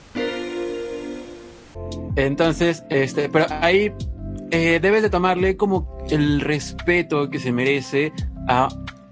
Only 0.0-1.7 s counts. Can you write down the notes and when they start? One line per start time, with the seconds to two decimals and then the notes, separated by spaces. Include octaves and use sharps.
0.15 B3 D4 F4 A#4 C5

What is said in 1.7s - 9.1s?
Entonces, este, pero ahí eh, debes de tomarle como el respeto que se merece a